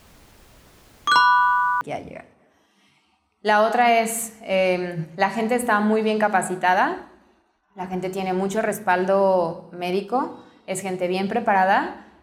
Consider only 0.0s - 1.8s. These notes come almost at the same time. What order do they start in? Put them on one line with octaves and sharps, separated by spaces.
D6 F#6 B5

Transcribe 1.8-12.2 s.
quiera llegar. La otra es, em, la gente está muy bien capacitada, la gente tiene mucho respaldo médico, es gente bien preparada